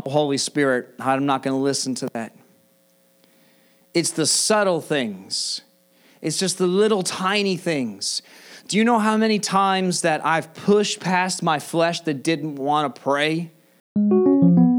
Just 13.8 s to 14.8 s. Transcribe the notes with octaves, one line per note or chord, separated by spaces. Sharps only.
G#3
F#4
C#4
F3
B3